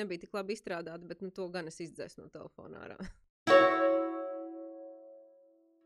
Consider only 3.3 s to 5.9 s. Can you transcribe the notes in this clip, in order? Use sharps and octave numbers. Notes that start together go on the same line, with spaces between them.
E4 F#4 C#5